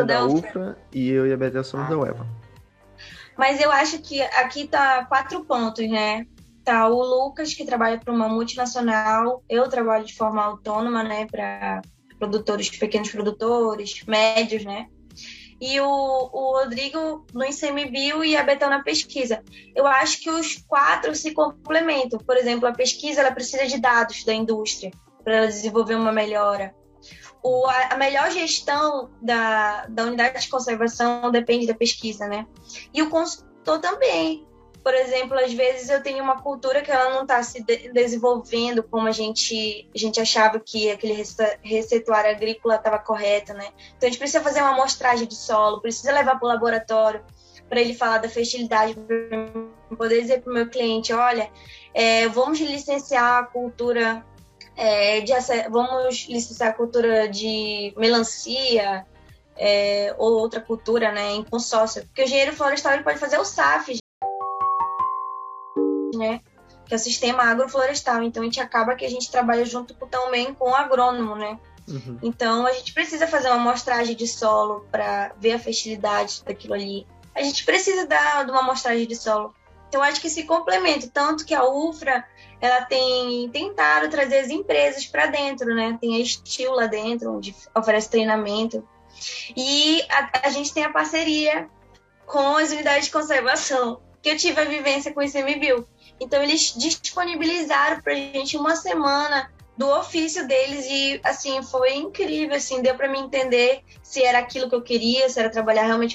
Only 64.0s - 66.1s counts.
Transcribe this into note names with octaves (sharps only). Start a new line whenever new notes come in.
G4 B4 D5 G5
C#6
C#6
A#5
C6
D4 G4 A#4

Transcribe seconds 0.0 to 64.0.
é da UFRA e eu e a Betel somos ah. da UEPA. Mas eu acho que aqui tá quatro pontos, né? O Lucas, que trabalha para uma multinacional, eu trabalho de forma autônoma, né, para produtores, pequenos produtores, médios, né? E o, o Rodrigo no ICMBio e a Betão na pesquisa. Eu acho que os quatro se complementam. Por exemplo, a pesquisa ela precisa de dados da indústria para desenvolver uma melhora. O, a, a, melhor gestão da, da unidade de conservação depende da pesquisa, né? E o consultor também por exemplo, às vezes eu tenho uma cultura que ela não está se de desenvolvendo como a gente, a gente achava que aquele receituário agrícola estava correto, né? Então a gente precisa fazer uma amostragem de solo, precisa levar para o laboratório para ele falar da fertilidade, para poder dizer para o meu cliente, olha, é, vamos licenciar a cultura é, de, vamos licenciar a cultura de melancia, é, ou outra cultura, né, em consórcio. Porque o engenheiro florestal ele pode fazer os SAFs,